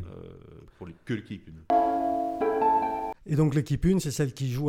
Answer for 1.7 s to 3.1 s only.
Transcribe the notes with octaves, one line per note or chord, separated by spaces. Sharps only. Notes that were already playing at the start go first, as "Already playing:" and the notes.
Already playing: C#4 E4 A4 F5
C#4 E4 A4 G5
A5
G5